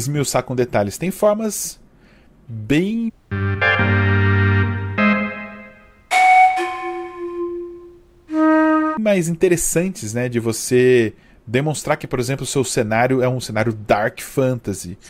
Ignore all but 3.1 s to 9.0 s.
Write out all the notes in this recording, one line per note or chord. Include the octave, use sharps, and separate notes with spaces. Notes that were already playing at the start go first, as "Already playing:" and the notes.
G2
A4 C5 D5 F5 G5 G#5
G2 A#3
G#3 C5 D#5 E5
F#5
F4
D#4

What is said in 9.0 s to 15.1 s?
mais interessantes, né, de você demonstrar que, por exemplo, o seu cenário é um cenário dark fantasy,